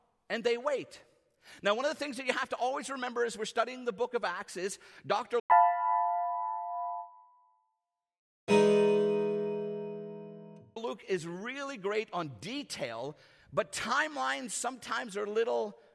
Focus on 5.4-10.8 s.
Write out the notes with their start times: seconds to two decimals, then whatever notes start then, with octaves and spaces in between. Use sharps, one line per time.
5.50 F5 A5 B5
8.48 E3 G#3 D#4 D5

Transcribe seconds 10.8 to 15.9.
Luke is really great on detail, but timelines sometimes are a little,